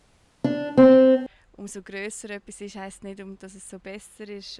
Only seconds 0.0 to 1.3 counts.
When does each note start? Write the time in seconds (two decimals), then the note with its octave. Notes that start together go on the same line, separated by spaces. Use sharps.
0.44 D4
0.77 C4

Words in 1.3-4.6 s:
Umso größer etwas ist, heisst nicht, um, dass es so besser ist.